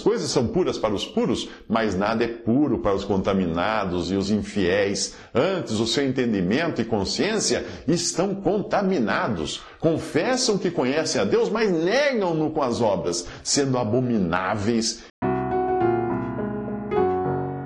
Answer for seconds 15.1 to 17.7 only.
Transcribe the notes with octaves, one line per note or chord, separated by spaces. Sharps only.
C2 F#4
C2 F#4
F#4
A#2 F4
C2
G#3
G#3
G#4
F#2 F#4
F#1